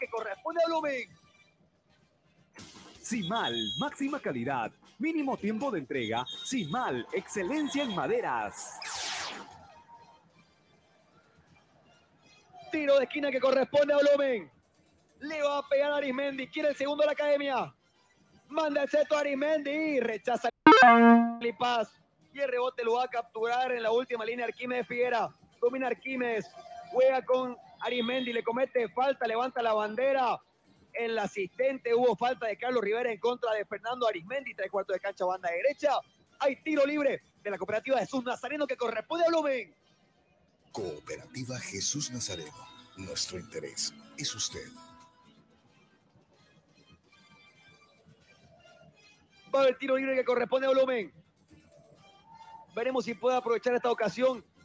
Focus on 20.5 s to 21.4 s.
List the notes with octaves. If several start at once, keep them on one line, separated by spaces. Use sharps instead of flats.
D#4
A4
C5
B3
A#3